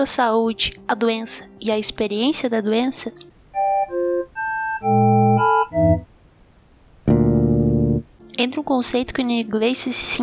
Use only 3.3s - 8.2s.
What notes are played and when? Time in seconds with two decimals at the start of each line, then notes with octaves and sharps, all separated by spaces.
3.55 D5 G5
3.91 F4 C5
4.36 A5 G6
4.83 A#2 G#3 A4 G5
5.38 A4 G#5 A5 B5 F6
5.73 E2 G2 E3 D#4 E5
7.08 D2 A#2